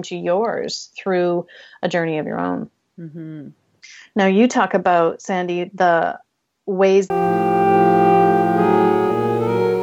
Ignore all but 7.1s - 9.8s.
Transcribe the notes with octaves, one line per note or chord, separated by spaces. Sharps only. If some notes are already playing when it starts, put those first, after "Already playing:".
Already playing: F3 G4
A2
F3
A2
F#3 G#4
A#2
A4
F#3 A#4